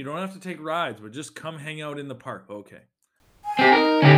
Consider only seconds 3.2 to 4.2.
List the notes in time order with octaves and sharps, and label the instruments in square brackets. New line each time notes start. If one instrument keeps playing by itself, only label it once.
[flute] G#5
[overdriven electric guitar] C4 G4
[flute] D#4 [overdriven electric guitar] A#4
[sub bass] D3 [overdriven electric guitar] C#4 G4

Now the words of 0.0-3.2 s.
You don't have to take rides, but just come hang out in the park. Okay.